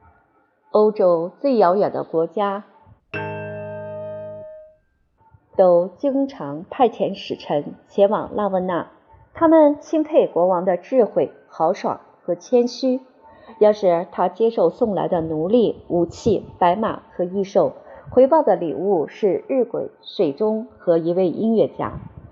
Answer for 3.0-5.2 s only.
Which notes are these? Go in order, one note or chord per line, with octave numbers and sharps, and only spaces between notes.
G#2 D#3 G#3 D#5 A5 G6 E7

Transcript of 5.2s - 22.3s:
都经常派遣使臣前往拉文纳，他们钦佩国王的智慧、豪爽和谦虚。要是他接受送来的奴隶、武器、白马和异兽，回报的礼物是日晷、水钟和一位音乐家。